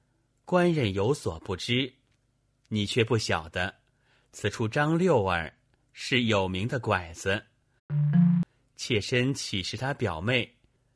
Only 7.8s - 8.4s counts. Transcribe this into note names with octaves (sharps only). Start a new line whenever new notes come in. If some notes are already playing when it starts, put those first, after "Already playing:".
D3
F3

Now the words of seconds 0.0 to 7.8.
：“官人有所不知，你却不晓得，此处张六儿是有名的拐子，